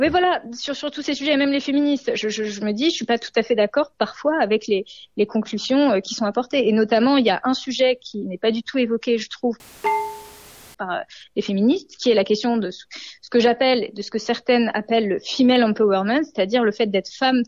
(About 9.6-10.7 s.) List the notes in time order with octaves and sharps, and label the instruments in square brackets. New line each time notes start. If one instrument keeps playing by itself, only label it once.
[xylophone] G#4 A5 C7